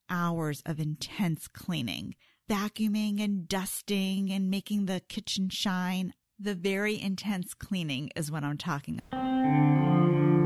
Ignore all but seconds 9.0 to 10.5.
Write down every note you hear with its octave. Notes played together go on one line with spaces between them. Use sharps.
C4
D3
F3
D3